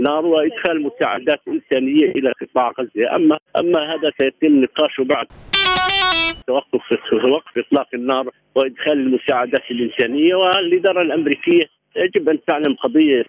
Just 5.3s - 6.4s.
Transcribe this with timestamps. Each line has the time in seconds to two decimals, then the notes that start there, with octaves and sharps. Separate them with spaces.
5.54 G4
5.66 F#4
5.77 F#4
5.89 G4
6.02 F#4
6.12 E4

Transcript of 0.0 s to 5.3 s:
نار وإدخال مساعدات إنسانية إلى قطاع غزة، اما أما هذا سيتم نقاشه بعد